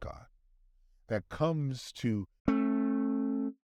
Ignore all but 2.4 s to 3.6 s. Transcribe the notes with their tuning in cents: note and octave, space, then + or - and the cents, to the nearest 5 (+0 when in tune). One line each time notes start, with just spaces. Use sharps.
A3 +0 C#4 -45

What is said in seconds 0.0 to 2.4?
God that comes to